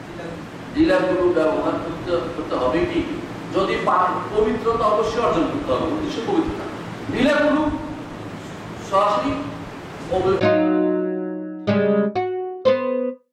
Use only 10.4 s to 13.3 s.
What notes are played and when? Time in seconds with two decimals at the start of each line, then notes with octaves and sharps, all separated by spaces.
10.41 F#3 D#4 F4
11.67 C#3 G3 G#3
12.16 F#4
12.65 B3 B4 C5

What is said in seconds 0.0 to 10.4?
জেলাগুলো ব্যবহার করতে করতে হবে কি? যদি পবিত্রতা অবশ্যই অর্জন করতে হবে, উদ্দেশ্য পবিত্রতা। জেলাগুলো সরাসরি